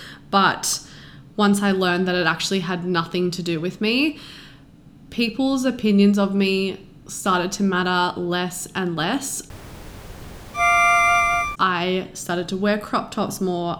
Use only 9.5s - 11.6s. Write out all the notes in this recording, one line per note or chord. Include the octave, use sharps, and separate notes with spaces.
F5 D6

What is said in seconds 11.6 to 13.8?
I started to wear crop tops more.